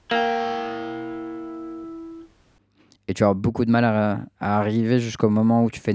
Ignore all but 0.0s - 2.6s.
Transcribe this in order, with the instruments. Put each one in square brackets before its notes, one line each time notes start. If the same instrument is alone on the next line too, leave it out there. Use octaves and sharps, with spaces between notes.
[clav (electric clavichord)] A#3 [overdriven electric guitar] E4 G5